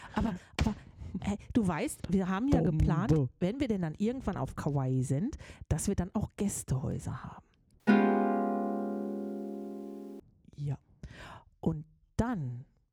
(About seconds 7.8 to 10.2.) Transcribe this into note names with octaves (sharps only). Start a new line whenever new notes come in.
G#3 B3 C#4 F4 G4